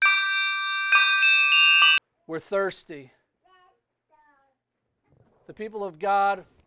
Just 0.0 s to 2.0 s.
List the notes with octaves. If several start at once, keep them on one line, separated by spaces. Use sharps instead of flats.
D6 G6 D7
D6 G6 D#7
E7
F7
D6 F#7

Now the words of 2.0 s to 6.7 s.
were thirsty. The people of God